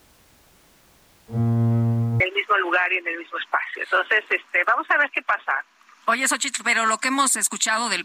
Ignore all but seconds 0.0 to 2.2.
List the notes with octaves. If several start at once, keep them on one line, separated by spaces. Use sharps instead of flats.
A#2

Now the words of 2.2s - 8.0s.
el mismo lugar y en el mismo espacio. Entonces, este, vamos a ver qué pasa. Oye, Xochitl, pero lo que hemos escuchado del